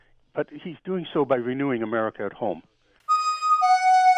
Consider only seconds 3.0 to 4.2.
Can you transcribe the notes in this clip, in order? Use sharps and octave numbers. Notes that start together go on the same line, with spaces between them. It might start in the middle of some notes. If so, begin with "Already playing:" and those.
D#6
F#5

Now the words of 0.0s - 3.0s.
But he's doing so by renewing America at home.